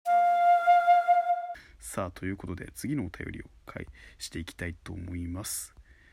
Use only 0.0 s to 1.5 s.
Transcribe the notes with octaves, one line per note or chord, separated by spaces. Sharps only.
F5